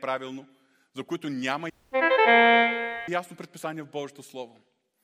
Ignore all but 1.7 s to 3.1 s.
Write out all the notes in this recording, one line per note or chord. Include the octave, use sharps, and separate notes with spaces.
C4
E4
C5
A4
A#3